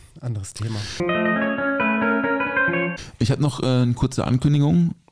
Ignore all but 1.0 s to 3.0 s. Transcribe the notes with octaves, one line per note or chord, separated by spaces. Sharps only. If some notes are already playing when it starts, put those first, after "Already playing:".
Already playing: F3
D#5
A3
D#5
C#4
C#5
C#4
A3 B4
C#4 A#4
C#4 A#4
B4
C#4
C5
F3
C#5